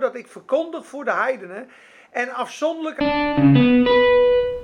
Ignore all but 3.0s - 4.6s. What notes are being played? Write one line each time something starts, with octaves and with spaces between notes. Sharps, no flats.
D4
C#3
B3
B4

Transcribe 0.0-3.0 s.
dat ik verkondig voor de heidenen. En afzonderlijk